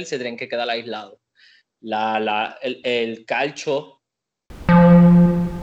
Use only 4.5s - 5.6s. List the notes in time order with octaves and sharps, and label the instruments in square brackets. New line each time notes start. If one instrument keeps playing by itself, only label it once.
[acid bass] F3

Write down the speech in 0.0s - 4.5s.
se tienen que quedar aislados. La, la, el, el calcio